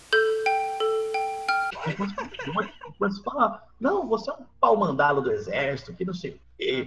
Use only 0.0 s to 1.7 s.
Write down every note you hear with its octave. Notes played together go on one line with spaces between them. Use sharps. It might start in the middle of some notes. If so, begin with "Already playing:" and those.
A4 G6
G5
A4
G5
G5 F6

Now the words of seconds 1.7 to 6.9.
Ele começa, ele começa a falar: Não, você é um pau mandado do exército, que não sei o quê.